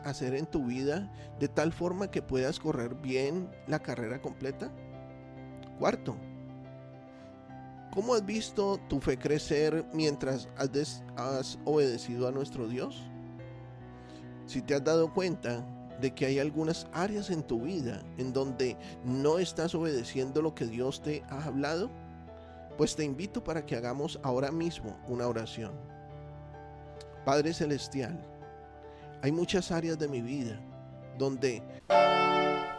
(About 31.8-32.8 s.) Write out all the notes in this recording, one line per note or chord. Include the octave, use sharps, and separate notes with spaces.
D3 F#3 A4 D5 F5 A5